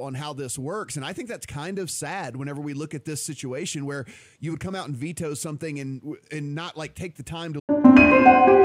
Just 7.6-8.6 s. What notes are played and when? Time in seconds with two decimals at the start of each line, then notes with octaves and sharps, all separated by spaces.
7.69 D4
7.84 C4
7.97 D#7
8.11 C5
8.26 F#5
8.47 G4